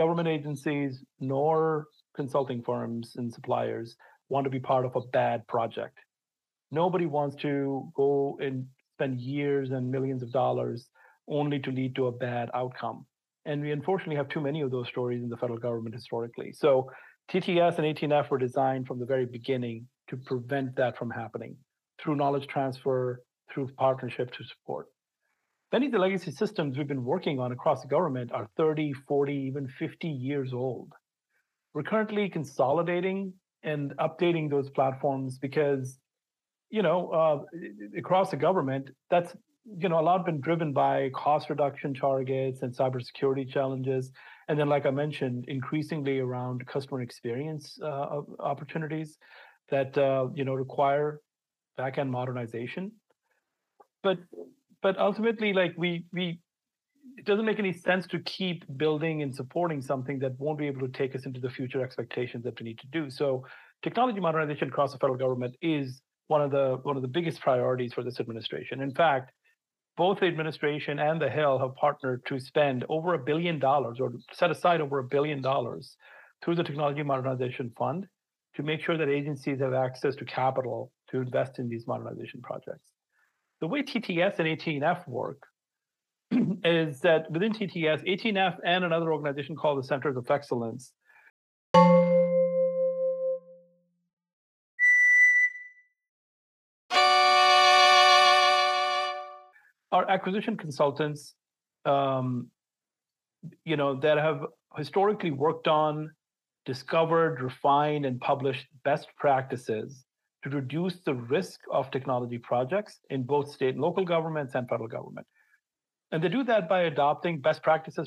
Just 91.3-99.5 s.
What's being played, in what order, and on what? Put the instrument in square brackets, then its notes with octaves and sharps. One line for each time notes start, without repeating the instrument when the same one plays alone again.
[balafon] F3 A5 C#6 [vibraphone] C5
[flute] B6
[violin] F#4 D5